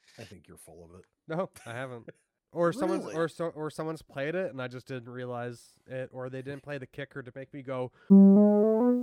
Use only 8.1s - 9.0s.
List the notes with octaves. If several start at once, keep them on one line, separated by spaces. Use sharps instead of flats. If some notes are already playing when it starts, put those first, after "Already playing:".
Already playing: G3
G#3
A3
B3